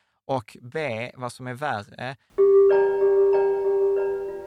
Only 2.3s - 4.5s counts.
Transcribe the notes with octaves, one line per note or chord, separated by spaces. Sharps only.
G4
B4 D5 G5 A#5
G4
B4 D5 G5 A#5
G4
B4 D5 G5 A#5
F4